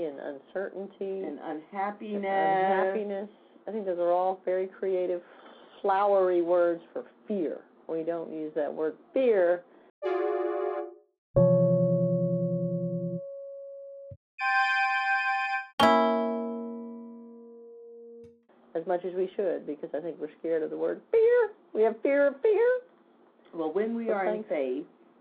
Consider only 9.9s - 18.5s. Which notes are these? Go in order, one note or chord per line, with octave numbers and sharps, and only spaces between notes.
F4 F#4 G#4 D5
C3 E3 F3 C#5
G5 C6 G6 A6 D7 D#7
A#3 C#4 E4 G7